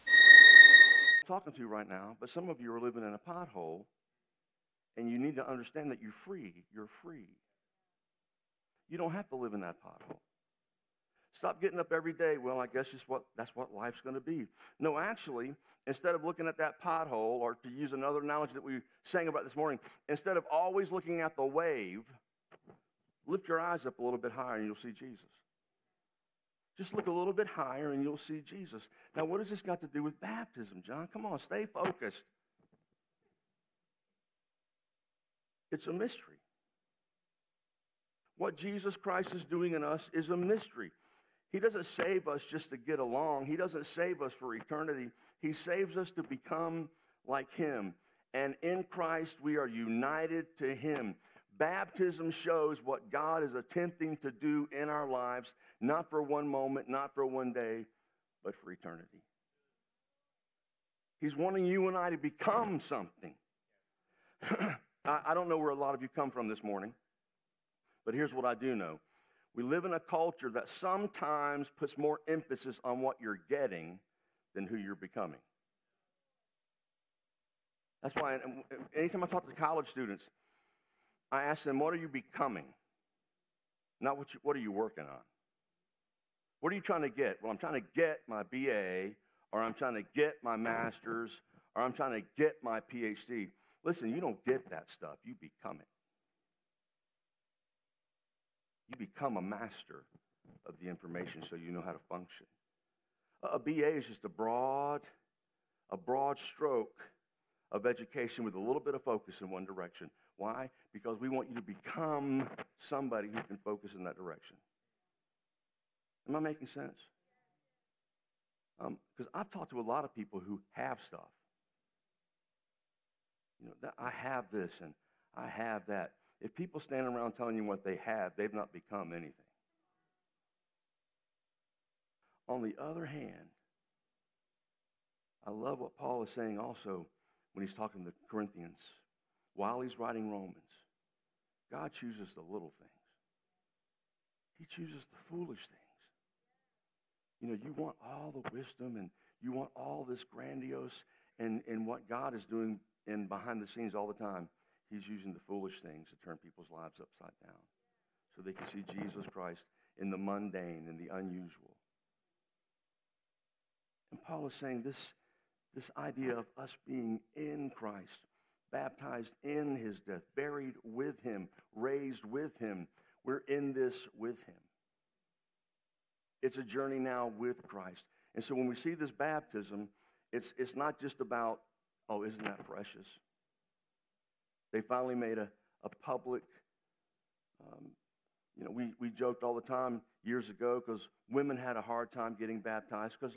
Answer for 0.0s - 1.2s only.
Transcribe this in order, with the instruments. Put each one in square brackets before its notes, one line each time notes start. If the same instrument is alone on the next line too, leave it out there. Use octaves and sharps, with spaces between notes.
[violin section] A#6